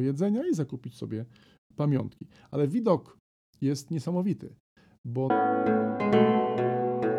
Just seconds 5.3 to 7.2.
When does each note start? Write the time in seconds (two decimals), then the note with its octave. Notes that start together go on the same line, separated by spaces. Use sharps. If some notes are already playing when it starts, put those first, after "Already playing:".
Already playing: A2 B3 C#4
5.66 A2
6.00 G#3
6.12 B2 A3
6.58 B2
7.02 A2